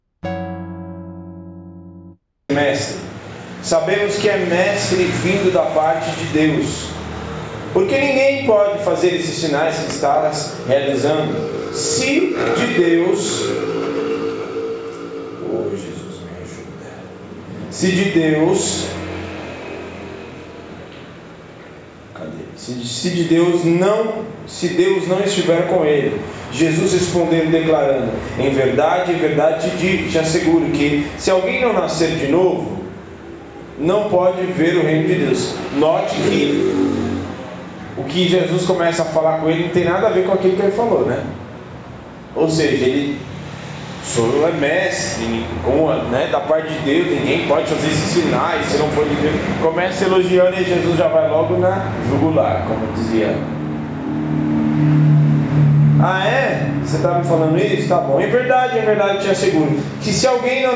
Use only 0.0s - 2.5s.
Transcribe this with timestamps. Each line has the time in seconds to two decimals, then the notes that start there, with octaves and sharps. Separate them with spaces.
0.23 F#2 F3 E4 C#5 F#5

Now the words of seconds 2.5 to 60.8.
mestre, sabemos que é mestre vindo da parte de Deus. Porque ninguém pode fazer esses sinais que estás realizando, se de Deus. Oh, Jesus, me ajuda. Se de Deus se de Deus não, se Deus não estiver com ele. Jesus respondeu declarando: Em verdade, em verdade te te asseguro que se alguém não nascer de novo, não pode ver o reino de Deus. Note que o que Jesus começa a falar com ele não tem nada a ver com aquilo que ele falou, né? Ou seja, ele senhor é mestre, né, da parte de Deus, ninguém pode fazer esses sinais, se não for de Deus. Começa elogiando e Jesus já vai logo na jugular, como dizia. Ah é? Você está me falando isso? Tá bom. Em verdade, em verdade te asseguro que se alguém não